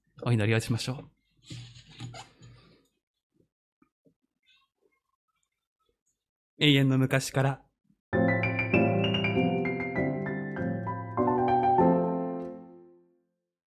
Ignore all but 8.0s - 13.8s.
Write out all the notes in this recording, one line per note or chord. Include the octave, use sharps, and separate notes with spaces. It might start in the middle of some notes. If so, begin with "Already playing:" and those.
A2 F3 C4 A6
B6
D7
D7
A2 E3 G3 C4 F4 E7
F7
F7
D7
C3 F3 B3 F4
C7
C7
D3 G3 C4 E4 B6
A6
A2 F3 C4 G6
B5
B2 B3 D4 C6
A5
G5
G5
G5
F3 A3 C4 A5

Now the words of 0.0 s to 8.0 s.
う。お祈りをしましょう。永遠の昔から